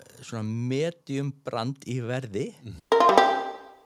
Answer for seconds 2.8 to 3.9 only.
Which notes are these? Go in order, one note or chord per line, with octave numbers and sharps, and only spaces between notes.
A#4
F4
G3
G4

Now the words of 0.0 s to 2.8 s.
svona medium brand í verði